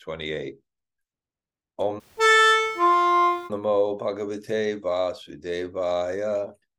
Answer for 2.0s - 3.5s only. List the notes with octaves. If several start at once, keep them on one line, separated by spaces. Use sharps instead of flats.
A4
F4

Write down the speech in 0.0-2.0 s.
28. Om